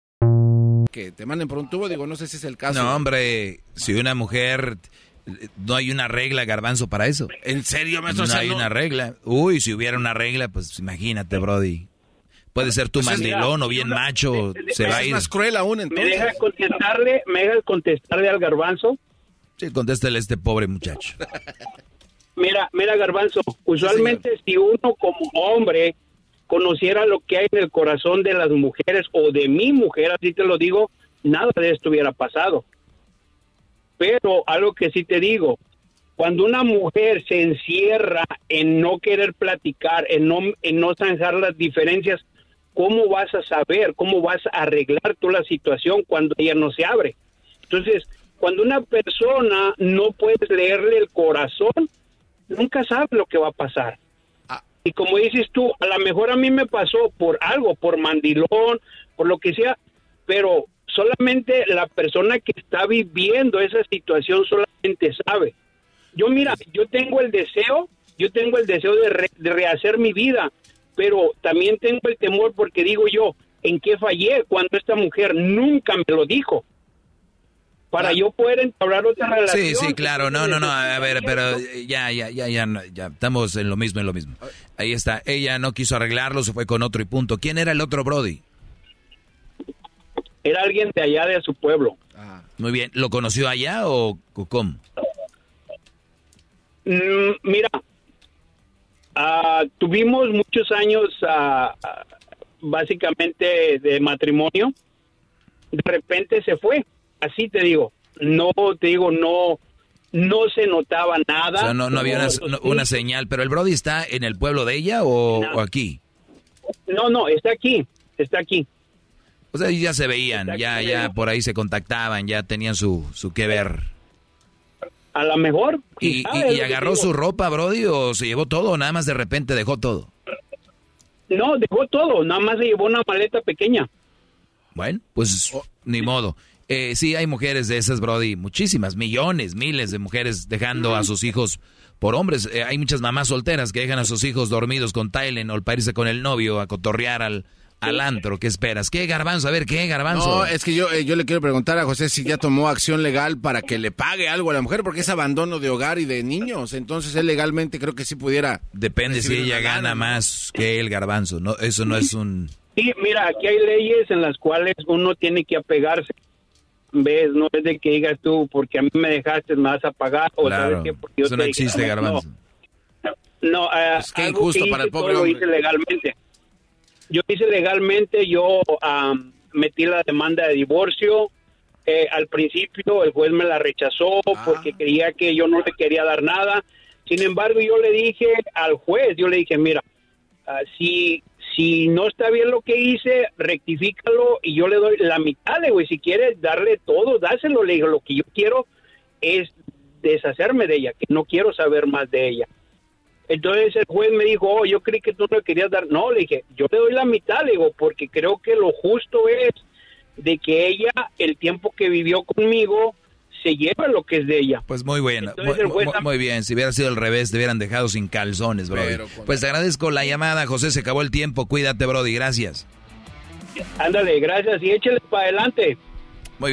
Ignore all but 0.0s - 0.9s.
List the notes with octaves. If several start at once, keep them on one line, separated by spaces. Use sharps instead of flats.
A#2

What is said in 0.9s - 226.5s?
que te manden por un tubo, digo, no sé si es el caso. No, hombre, si una mujer no hay una regla, garbanzo, para eso. ¿En serio, maestro? No hay una regla. Uy, si hubiera una regla, pues imagínate, Brody. Puede ser tu pues mandilón o bien macho, se va a ir. más cruel aún, entonces. ¿Me deja contestarle, me deja contestarle al garbanzo? Sí, contéstale a este pobre muchacho. mira, mira, garbanzo, usualmente si uno como hombre conociera lo que hay en el corazón de las mujeres o de mi mujer, así te lo digo, nada de esto hubiera pasado. Pero algo que sí te digo, cuando una mujer se encierra en no querer platicar, en no, en no zanjar las diferencias, ¿cómo vas a saber, cómo vas a arreglar toda la situación cuando ella no se abre? Entonces, cuando una persona no puedes leerle el corazón, nunca sabe lo que va a pasar. Ah. Y como dices tú, a lo mejor a mí me pasó por algo, por mandilón, por lo que sea, pero solamente la persona que está viviendo esa situación solamente sabe. Yo mira, yo tengo el deseo, yo tengo el deseo de, rehacer mi vida, pero también tengo el temor porque digo yo, ¿en qué fallé cuando esta mujer nunca me lo dijo? Para yo poder entablar otra relación. Sí, sí, claro, no, no, no, a ver, pero ya, ya, ya, ya, ya, estamos en lo mismo, en lo mismo. Ahí está, ella no quiso arreglarlo, se fue con otro y punto. ¿Quién era el otro Brody? Era alguien de allá de su pueblo. Ah. Muy bien. ¿Lo conoció allá o cómo? Mm, mira, ah, tuvimos muchos años ah, básicamente de matrimonio. De repente se fue. Así te digo. No, te digo, no no se notaba nada. no, no había una, señal, pero el Brody está en el pueblo de ella o, o, aquí. No, no, está aquí, está aquí. O sea, ya se veían, ya, ya por ahí se contactaban, ya tenían su, su que ver. A lo mejor. ¿Y, y, agarró su ropa, Brody, o se llevó todo o nada más de repente dejó todo? No, dejó todo, nada más se llevó una maleta pequeña. Bueno, pues ni modo. Eh, sí, hay mujeres de esas, Brody, muchísimas, millones, miles de mujeres dejando a sus hijos por hombres. Eh, hay muchas mamás solteras que dejan a sus hijos dormidos con Tylen o para irse con el novio a cotorrear al, al antro. ¿Qué esperas? ¿Qué garbanzo? A ver, ¿qué garbanzo? No, es que yo, eh, yo le quiero preguntar a José si ya tomó acción legal para que le pague algo a la mujer, porque es abandono de hogar y de niños. Entonces él legalmente creo que sí pudiera. Depende si ella gana más que el garbanzo. No, eso no es un. Sí, mira, aquí hay leyes en las cuales uno tiene que apegarse. ¿Ves? No es de que digas tú, porque a mí me dejaste, me vas a pagar. O claro, eso no existe, garbanzo. No, eh, es que injusto para el pobre hombre. Lo hice legalmente yo hice legalmente, yo metí la demanda de divorcio. Eh, al principio el juez me la rechazó ah. porque creía que yo no le quería dar nada. Sin embargo, yo le dije al juez, yo le dije, mira, ah, si, si no está bien lo que hice, rectifícalo y yo le doy la mitad, güey, si quieres darle todo, dáselo, le digo, lo que yo quiero es deshacerme de ella, que no quiero saber más de ella. Entonces el juez me dijo, oh, yo creí que tú no le querías dar. No, le dije, yo le doy la mitad, le digo, porque creo que lo justo es de que ella, el tiempo que vivió conmigo, se lleva lo que es de ella. Pues muy bueno, muy, bien. Si hubiera sido al revés, te hubieran dejado sin calzones, bro. Pues te agradezco la llamada, José. Se acabó el tiempo. Cuídate, Brody. Gracias. Ándale, gracias. Y échale para adelante. Muy